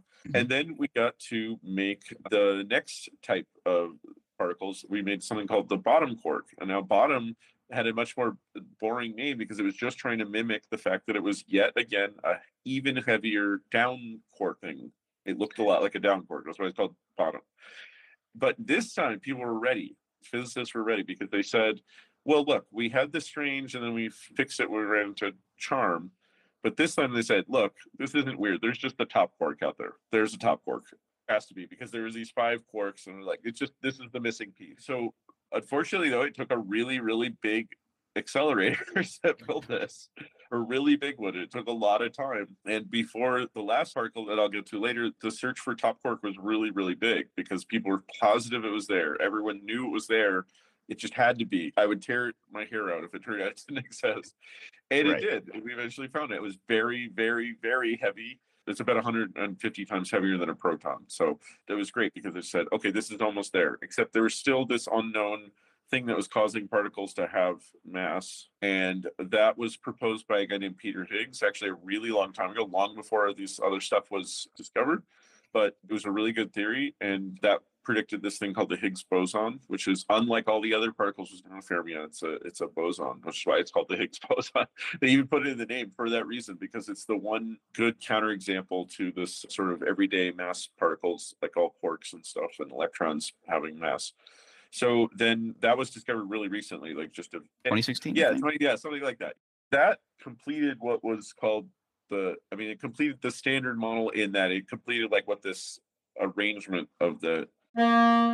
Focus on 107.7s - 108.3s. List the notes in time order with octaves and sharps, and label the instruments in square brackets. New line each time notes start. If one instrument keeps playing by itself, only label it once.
[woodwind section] A#3